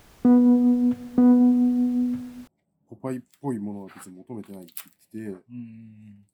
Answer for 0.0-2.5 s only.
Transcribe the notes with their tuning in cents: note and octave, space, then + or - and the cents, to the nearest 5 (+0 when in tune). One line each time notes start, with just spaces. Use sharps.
B3 -15
B3 -5